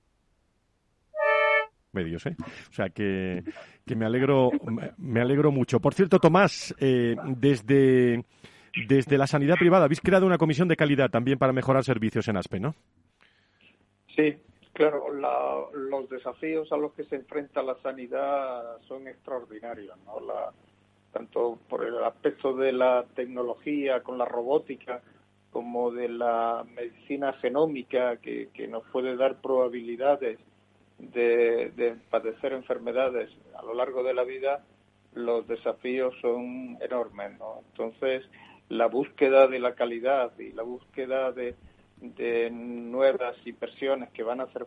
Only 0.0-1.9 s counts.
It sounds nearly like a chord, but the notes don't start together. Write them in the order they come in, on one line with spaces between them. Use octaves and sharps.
D#5 D5 A5 A4